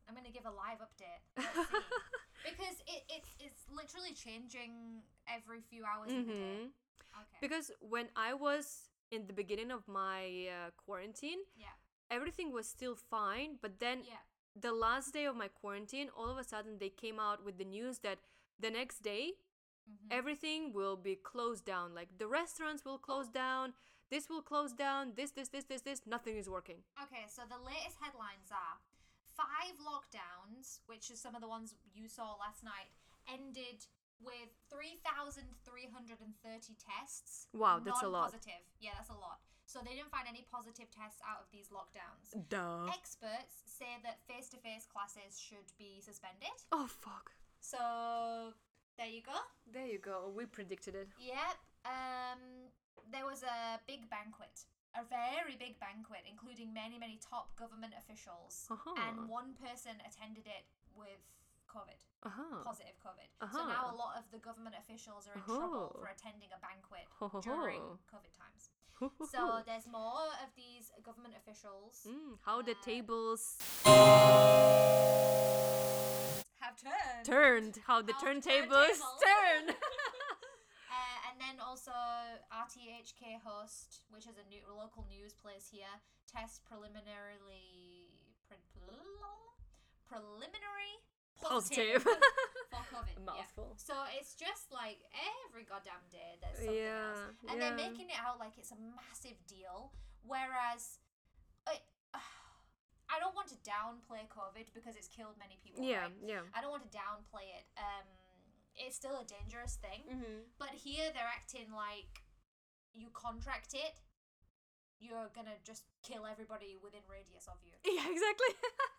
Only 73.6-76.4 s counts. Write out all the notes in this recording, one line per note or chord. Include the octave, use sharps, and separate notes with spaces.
C3 G#3 C6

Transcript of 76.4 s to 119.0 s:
have turned. turned how the How turntables turntables. Uh, and then also RTHK host, which is a new local news place here, test preliminarily pre- preliminary Positive. for COVID. A yeah. mouthful. So it's just like every goddamn day there's something Yeah, else, and they're making it out like it's a massive deal, whereas. I, I don't want to downplay COVID because it's killed many people. yeah right? yeah I don't want to downplay it. Um, it's still a dangerous thing. mm-hmm. But here they're acting like you contract it, you're gonna just kill everybody within radius of you. yeah exactly